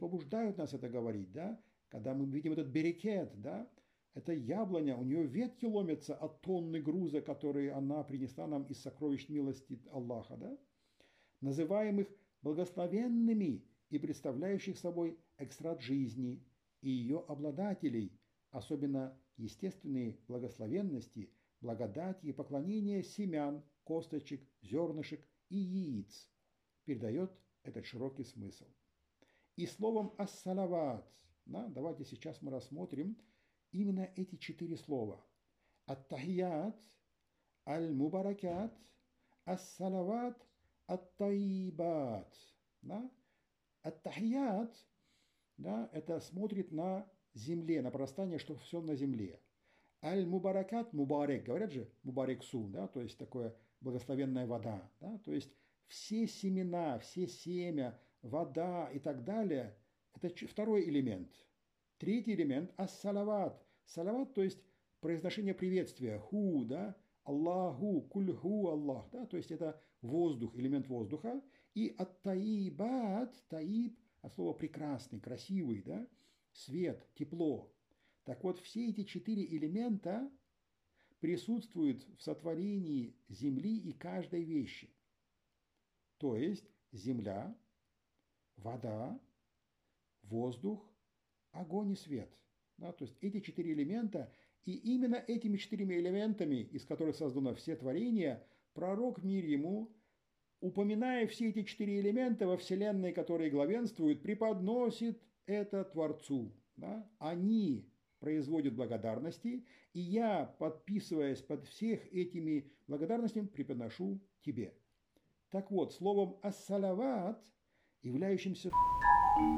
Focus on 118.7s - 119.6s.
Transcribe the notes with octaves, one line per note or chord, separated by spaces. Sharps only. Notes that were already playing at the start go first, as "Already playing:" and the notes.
B5
G#5 A#5 B5 G#6 A6
G5 G#5
A#3 D#4